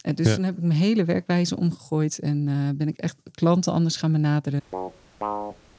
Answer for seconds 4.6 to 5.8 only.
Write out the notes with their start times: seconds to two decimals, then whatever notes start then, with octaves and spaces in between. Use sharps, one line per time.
4.73 F#2
5.21 G#2